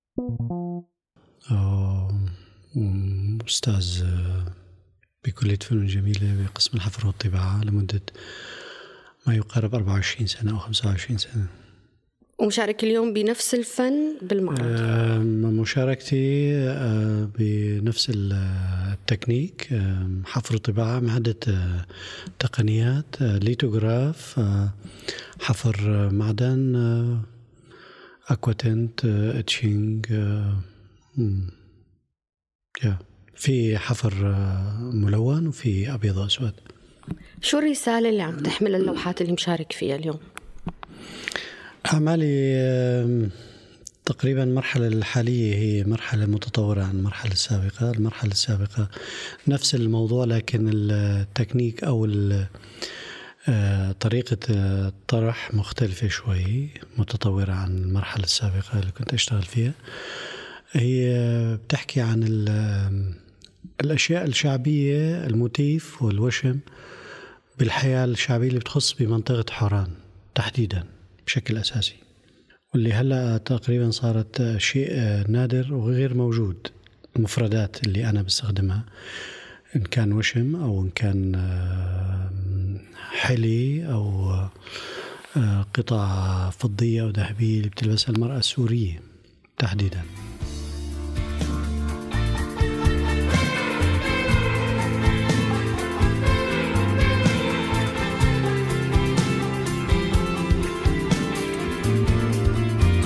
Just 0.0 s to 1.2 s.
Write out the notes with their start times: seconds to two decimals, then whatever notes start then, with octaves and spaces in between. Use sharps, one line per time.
0.18 B3
0.28 A#2
0.39 A#2
0.50 F3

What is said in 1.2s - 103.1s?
آه، أستاذ بكلية فنون جميلة بقسم الحفر والطباعة لمدة ما يقارب 24 سنة أو 25 سنة. ومشارك اليوم بنفس الفن بالمعرض مشاركتي آه، بنفس التكنيك حفر طباعة مع عدة آه، تقنيات آه، lithograph حفر معدن aquatint etching في حفر ملون وفي أبيض وأسود. شو الرسالة اللي عم تحمل اللوحات اللي مشارك فيها اليوم؟ أعمالي تقريبا المرحلة الحالية هي مرحلة متطورة عن المرحلة السابقة. المرحلة السابقة نفس الموضوع لكن التكنيك أو آه، طريقة الطرح مختلفة شوي متطورة عن المرحلة السابقة اللي كنت أشتغل فيها. هي بتحكي عن الأشياء الشعبية الموتيف والوشم بالحياة الشعبية اللي بتخص بمنطقة حوران تحديدا. بشكل أساسي. واللي هلأ تقريبا صارت شيء نادر وغير موجود. المفردات اللي أنا بستخدمها إن كان وشم أو إن كان حلي أو قطع فضية أو ذهبية اللي بتلبسها المرأة السورية تحديداً.